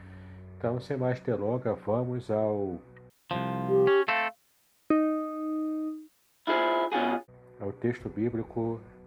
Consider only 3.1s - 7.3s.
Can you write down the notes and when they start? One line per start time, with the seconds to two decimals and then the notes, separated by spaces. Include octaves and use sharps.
3.31 C2 F#2 F3
3.68 G4
3.87 C#4
4.08 A3 C4 A4 F5
4.90 D#4
6.47 E4 F4 G#4 C5
6.92 B2 C#4 F4 F#4 G#4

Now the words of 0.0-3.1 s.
Então, sem mais delonga, vamos ao,